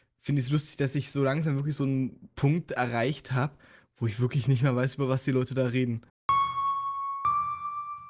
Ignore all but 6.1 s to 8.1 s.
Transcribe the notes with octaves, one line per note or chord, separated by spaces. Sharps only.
C#6
D6